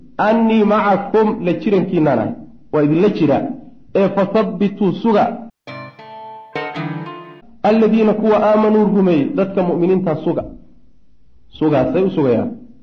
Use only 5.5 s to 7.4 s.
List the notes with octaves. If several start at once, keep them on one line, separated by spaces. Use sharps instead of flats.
G#2 C3 D5
A3
A4 A#4 C5 D#5 F#5
D3 E3 G3 D#4
F4